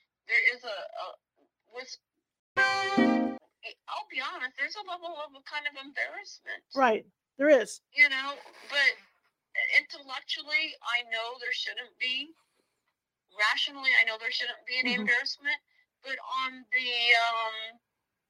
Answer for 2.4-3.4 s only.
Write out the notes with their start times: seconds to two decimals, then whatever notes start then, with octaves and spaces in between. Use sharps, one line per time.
2.57 G4 C5
2.97 A#3 C4 D#4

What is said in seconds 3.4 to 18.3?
I'll be honest. There's a level of a kind of embarrassment. Right, there is. You know, but intellectually, I know there shouldn't be rationally, I know there shouldn't be any mm-hmm. embarrassment, but on the um,